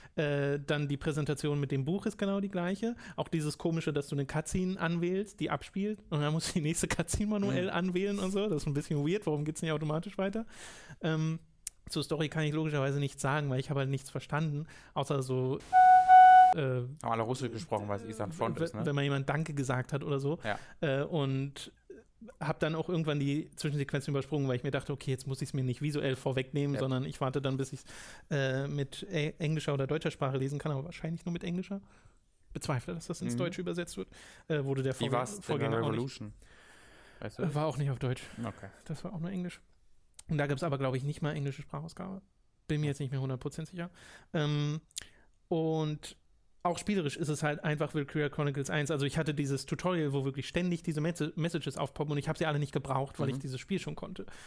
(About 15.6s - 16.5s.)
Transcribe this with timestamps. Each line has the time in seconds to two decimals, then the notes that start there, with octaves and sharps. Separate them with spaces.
15.73 F#5
16.08 F#5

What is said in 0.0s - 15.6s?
Äh, dann die Präsentation mit dem Buch ist genau die gleiche. Auch dieses komische, dass du eine Cutscene anwählst, die abspielt. Und dann musst du die nächste Cutscene manuell mhm. anwählen und so. Das ist ein bisschen weird. Warum geht es nicht automatisch weiter? Ähm, zur Story kann ich logischerweise nichts sagen, weil ich habe halt nichts verstanden, außer so.